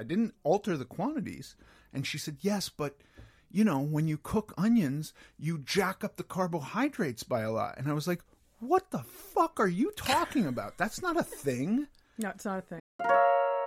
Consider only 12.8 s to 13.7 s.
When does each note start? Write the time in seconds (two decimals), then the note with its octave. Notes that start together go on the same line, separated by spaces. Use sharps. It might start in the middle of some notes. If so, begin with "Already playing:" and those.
12.99 F5
13.04 A#4
13.09 C#5
13.14 E5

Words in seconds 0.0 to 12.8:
I didn't alter the quantities. And she said, yes, but you know, when you cook onions, you jack up the carbohydrates by a lot. And I was like, what the fuck are you talking about? That's not a thing. no, it's not a thing.